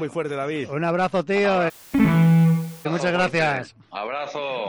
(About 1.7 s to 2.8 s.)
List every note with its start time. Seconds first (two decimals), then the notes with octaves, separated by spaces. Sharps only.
1.95 C#4
2.00 A3
2.05 E3